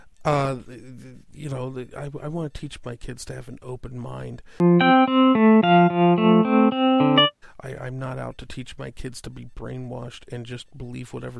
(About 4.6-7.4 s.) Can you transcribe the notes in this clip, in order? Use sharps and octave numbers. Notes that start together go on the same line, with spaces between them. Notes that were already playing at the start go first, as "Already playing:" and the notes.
Already playing: F3
C4 G5
C4
A3
F3 F5
F3
A3
C4
C4
D3
D5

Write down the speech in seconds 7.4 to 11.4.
I, I'm not out to teach my kids to be brainwashed and just believe whatever